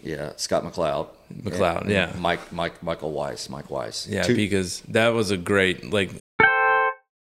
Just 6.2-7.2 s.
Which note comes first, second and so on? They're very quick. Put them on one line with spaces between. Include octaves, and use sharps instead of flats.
A4 G5 C5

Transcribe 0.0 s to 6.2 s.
Yeah, Scott McLeod. McLeod, yeah. Mike Mike Michael Weiss. Mike Weiss. yeah Two- because that was a great like